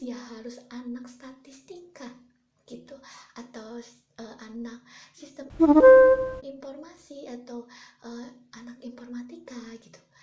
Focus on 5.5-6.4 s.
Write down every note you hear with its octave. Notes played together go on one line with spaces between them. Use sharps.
E4
D4
D#4
C5